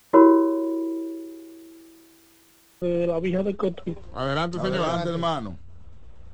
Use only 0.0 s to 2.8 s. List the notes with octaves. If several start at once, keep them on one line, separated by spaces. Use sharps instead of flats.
E4 F#4 G4 A#4 C#5 B5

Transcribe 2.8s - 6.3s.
de la Vija de Cotuí. Adelante, señor. Adelante, hermano.